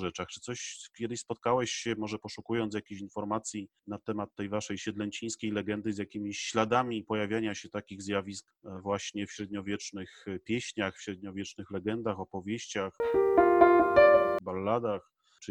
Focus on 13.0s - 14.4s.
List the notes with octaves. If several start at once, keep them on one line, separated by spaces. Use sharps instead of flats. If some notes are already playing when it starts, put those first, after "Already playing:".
Already playing: A#4
G4
F4
F4
F4
D5
D5